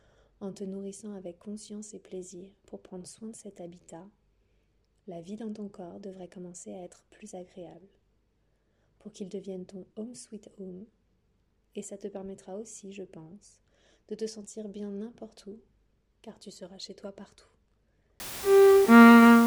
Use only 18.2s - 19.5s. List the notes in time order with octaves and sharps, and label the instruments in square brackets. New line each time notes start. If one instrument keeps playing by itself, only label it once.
[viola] G4
A#3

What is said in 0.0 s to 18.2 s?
en te nourrissant avec conscience et plaisir pour prendre soin de cet habitat, la vie dans ton corps devrait commencer à être plus agréable, pour qu'il devienne ton home sweet home, et ça te permettra aussi, je pense, de te sentir bien n'importe où, car tu seras chez toi partout.